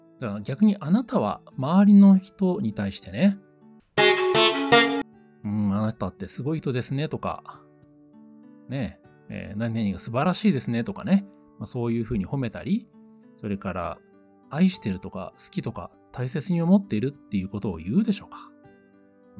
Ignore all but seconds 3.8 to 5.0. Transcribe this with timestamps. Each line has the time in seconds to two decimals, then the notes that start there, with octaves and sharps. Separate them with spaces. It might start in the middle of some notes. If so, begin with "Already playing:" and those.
3.98 G#3 F#4
4.17 F#4
4.34 A3 F4
4.53 C#4
4.72 A#3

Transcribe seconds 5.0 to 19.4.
うん、あなたってすごい人ですねとか、ねえ、えー、何々が素晴らしいですねとかね、まあ、そういうふうに褒めたり、それから愛してるとか好きとか大切に思っているっていうことを言うでしょうか